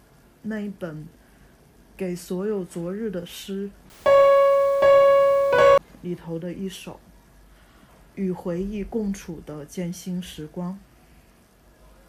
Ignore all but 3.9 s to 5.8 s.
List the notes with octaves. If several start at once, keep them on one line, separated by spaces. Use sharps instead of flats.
C#5
C#5
B4
C#5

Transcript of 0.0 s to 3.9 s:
那一本《给所有昨日的诗》